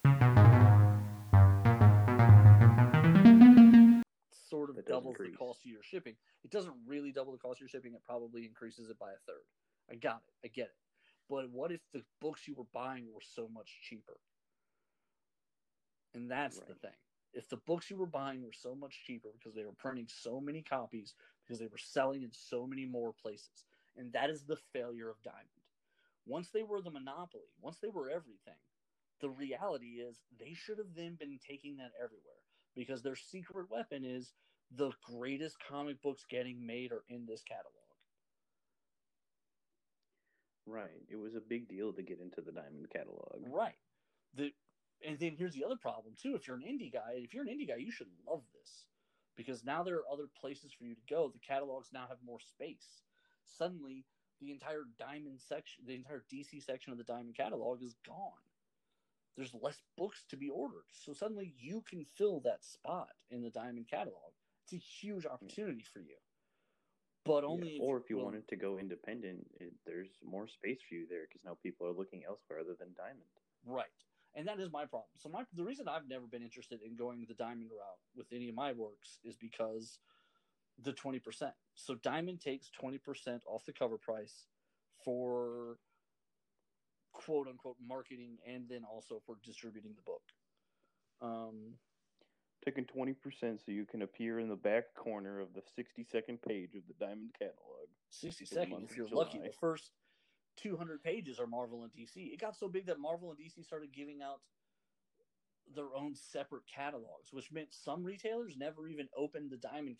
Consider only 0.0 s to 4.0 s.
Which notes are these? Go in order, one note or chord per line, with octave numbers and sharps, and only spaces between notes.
C#3
B2
G#2
A#2
B2
G#2
G2
A#2
G#2
B2
A#2
G#2
G#2
A#2
B2
D#3
E3
G3
A#3
B3
A#3
A#3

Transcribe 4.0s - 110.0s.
sort of That doubles the cost of your shipping. It doesn't really double the cost of your shipping. It probably increases it by a third. I got it. I get it. But what if the books you were buying were so much cheaper? And that's the thing. If the books you were buying were so much cheaper because they were printing so many copies, because they were selling in so many more places, and that is the failure of Diamond. Once they were the monopoly, once they were everything, the reality is they should have then been taking that everywhere because their secret weapon is the greatest comic books getting made are in this catalog. Right. It was a big deal to get into the Diamond catalog. Right. The and then here's the other problem too. If you're an indie guy, if you're an indie guy, you should love this because now there are other places for you to go. The catalogs now have more space. Suddenly, the entire Diamond section, the entire DC section of the Diamond catalog is gone. There's less books to be ordered, so suddenly you can fill that spot in the Diamond catalog. It's a huge opportunity for you. But only Yeah, or if you will- wanted to go independent, it, there's more space for you there because now people are looking elsewhere other than Diamond. Right. And that is my problem. So my the reason I've never been interested in going the diamond route with any of my works is because the 20%. So diamond takes 20% off the cover price for quote unquote marketing and then also for distributing the book. Um Taking twenty percent so you can appear in the back corner of the sixty-second page of the Diamond catalog. 60 seconds if you're July. lucky. The first 200 pages are Marvel and DC. It got so big that Marvel and DC started giving out their own separate catalogs, which meant some retailers never even opened the Diamond